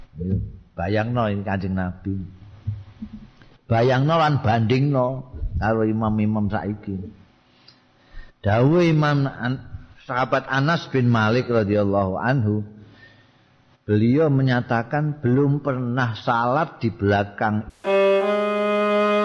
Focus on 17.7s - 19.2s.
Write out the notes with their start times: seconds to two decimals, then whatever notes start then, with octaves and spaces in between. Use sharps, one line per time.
17.85 G3
18.24 G#3